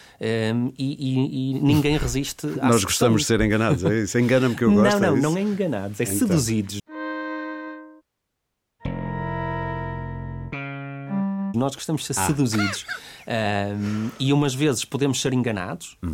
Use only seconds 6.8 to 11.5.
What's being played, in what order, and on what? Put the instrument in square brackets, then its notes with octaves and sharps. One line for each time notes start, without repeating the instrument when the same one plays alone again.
[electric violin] D#4 C5
[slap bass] F1 [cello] E4 A#4
[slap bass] C#3
[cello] G3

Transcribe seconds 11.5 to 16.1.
Nós gostamos de ser ah. seduzidos. Um, ehm, e umas vezes podemos ser enganados, uhum.